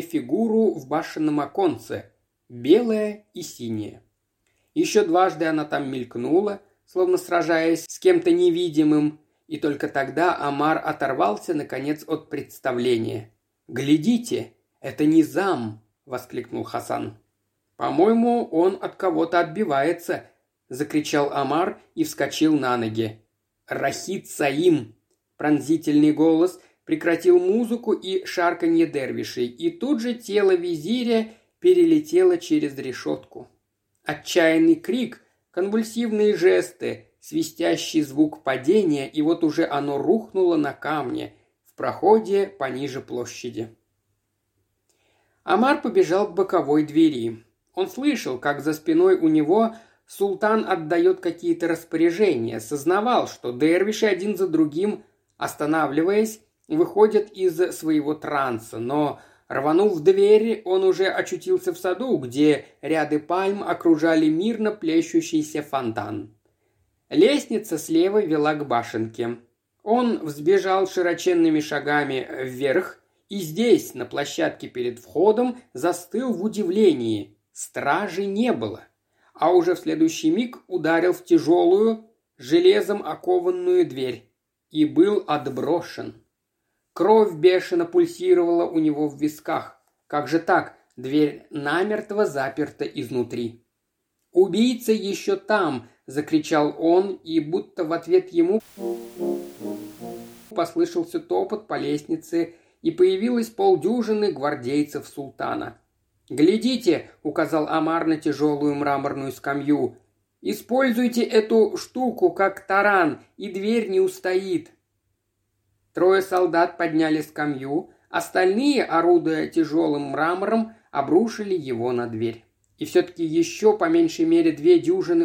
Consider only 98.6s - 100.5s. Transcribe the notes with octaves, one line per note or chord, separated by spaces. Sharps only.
G3 A#3 F4
F3 G#3 C#4 F4
A#2 G#3 D#4 G4
A#2 F3 A#3 F4